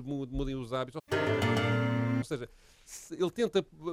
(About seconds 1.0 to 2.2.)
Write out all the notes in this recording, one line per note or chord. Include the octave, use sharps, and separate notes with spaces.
C3 D#3 D4
A2
A#2
A#2
C4